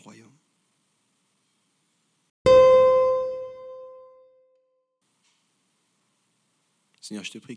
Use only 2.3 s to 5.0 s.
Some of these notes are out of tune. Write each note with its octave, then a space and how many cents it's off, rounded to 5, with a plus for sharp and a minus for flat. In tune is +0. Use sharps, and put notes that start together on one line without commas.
C5 -20